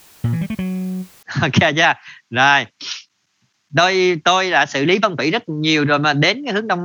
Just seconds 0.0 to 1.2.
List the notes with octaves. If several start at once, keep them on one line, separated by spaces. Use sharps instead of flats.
A#2
E3
G3
A3
F#3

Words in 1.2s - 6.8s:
Ok chưa? Rồi. Tôi tôi đã xử lý phong thủy rất nhiều rồi mà đến cái hướng đông